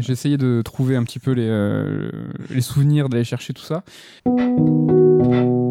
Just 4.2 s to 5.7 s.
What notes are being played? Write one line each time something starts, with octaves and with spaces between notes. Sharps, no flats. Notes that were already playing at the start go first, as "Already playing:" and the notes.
B3
D#3
F#4
B2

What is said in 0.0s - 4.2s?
J'ai essayé de trouver un petit peu les, euh, les souvenirs, d'aller chercher tout ça.